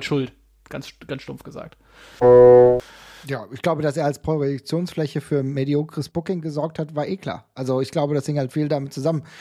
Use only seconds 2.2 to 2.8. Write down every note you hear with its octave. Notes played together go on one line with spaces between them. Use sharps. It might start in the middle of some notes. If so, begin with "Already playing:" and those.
B2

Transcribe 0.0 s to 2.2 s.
schuld. Ganz, ganz stumpf gesagt.